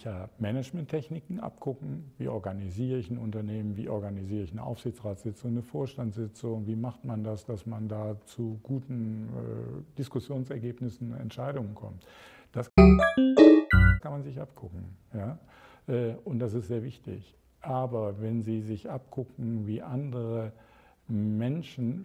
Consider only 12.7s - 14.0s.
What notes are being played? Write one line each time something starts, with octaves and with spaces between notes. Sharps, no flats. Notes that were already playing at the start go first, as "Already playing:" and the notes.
D2 F#3 F#4 G4 E5 D#6
D5 E5 D6 G#6
C4
D#4 E4 G#4 A4 C#5 D5
A#1 F#2 F6 F#6 B6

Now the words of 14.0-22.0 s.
kann man sich abgucken. Ja? Äh, und das ist sehr wichtig. Aber wenn Sie sich abgucken, wie andere Menschen